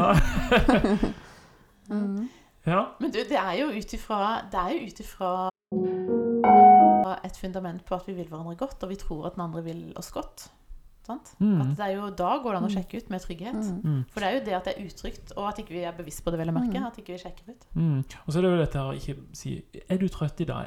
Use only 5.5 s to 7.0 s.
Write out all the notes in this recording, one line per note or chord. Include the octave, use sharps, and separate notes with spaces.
F#3
A#3
G#3 F#5
D#4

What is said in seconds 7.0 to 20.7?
et fundament på at vi vil hverandre godt, og vi tror at den andre vil oss godt. Sant? Mm. At det er jo, da går det an å Mm. sjekke ut med trygghet. Mm. Mm. For det er jo det at det er utrygt, og at ikke vi er bevisst på det, vel å merke. Mm. At ikke vi sjekker ut. Mm. Og så er det jo dette å ikke si Er du trøtt i dag?